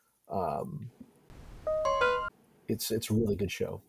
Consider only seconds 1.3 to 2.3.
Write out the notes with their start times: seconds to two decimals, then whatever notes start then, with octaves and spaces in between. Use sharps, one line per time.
1.67 D#5
1.85 C#5 C6
2.01 B4 F6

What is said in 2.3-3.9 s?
it's it's a really good show.